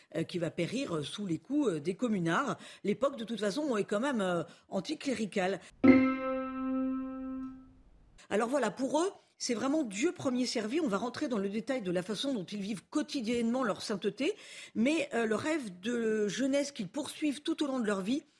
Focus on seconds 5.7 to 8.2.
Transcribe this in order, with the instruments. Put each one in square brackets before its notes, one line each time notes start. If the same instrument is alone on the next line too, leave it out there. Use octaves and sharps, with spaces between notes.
[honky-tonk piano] C4 C7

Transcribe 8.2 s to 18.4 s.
Alors voilà, pour eux, c'est vraiment Dieu premier servi. On va rentrer dans le détail de la façon dont ils vivent quotidiennement leur sainteté, mais euh, le rêve de jeunesse qu'ils poursuivent tout au long de leur vie,